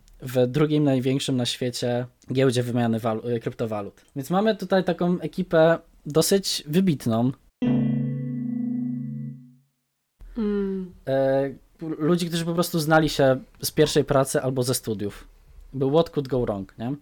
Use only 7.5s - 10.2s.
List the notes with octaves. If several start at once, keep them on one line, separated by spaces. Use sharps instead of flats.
C#3 A3 B3